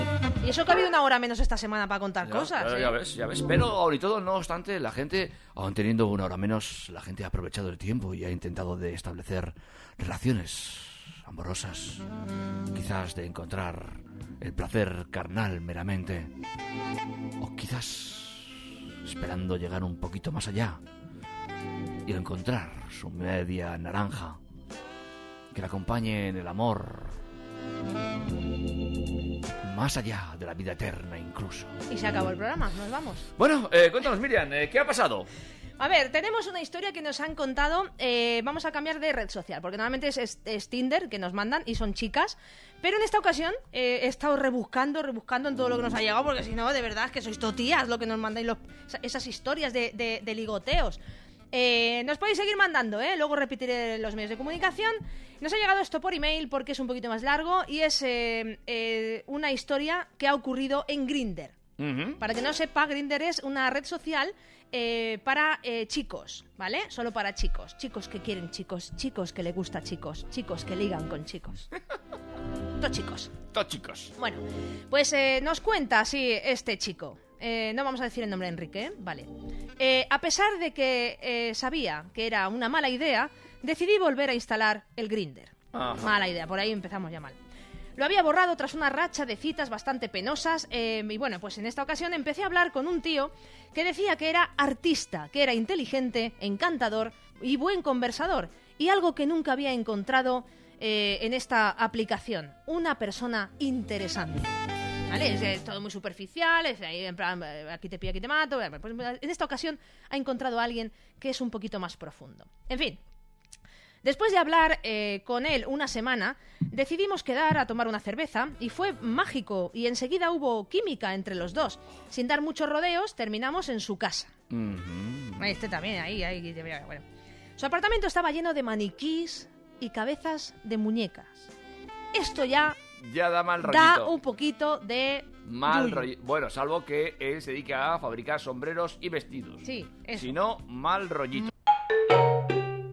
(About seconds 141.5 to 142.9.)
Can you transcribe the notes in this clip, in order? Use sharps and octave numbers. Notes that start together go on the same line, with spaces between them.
G#5
A4
C3 A#4 C#5 D#5 F#5 A#5
G4